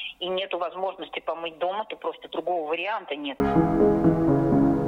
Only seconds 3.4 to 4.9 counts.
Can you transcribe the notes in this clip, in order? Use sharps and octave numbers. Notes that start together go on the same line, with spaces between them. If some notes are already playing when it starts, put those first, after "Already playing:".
Already playing: C#2 G#4
E3
G#3
E3
C#3
C#2